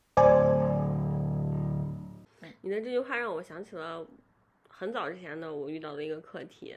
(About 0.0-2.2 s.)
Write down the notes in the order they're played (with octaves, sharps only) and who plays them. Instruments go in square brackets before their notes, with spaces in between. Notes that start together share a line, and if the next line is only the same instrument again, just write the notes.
[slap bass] D1 [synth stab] C5 D5 G#5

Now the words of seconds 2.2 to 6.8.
嗯，你的这句话让我想起了很早之前呢我遇到的一个课题。